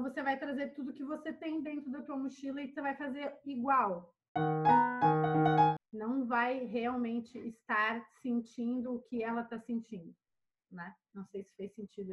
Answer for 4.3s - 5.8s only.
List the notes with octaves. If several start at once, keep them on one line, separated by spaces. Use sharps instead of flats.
D#3 F#5
G#5
B3 A#5
D#3 G#5
F#5
D#3
F#5
G#5